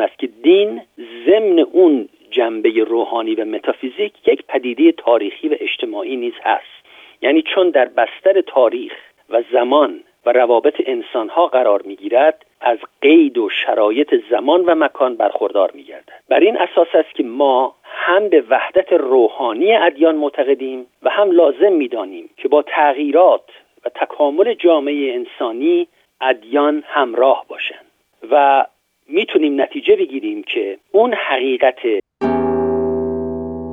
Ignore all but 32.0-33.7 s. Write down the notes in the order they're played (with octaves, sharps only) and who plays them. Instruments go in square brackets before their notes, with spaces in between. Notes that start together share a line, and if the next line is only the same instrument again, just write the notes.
[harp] E2 C#4 G4